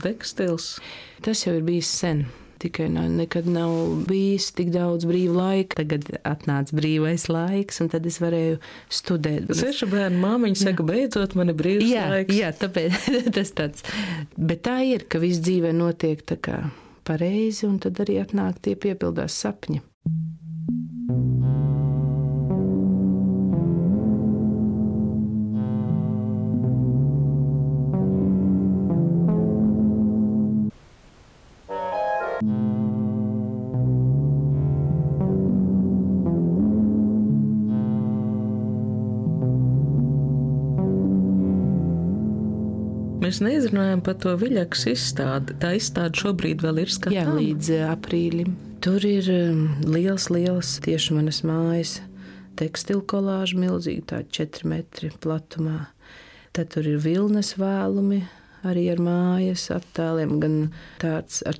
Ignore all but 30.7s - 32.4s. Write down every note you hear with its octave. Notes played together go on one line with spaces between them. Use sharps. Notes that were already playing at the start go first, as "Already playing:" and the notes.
G2 F#3
C5 D#5 E5 G#5
F3 G3 A3 F4 A#4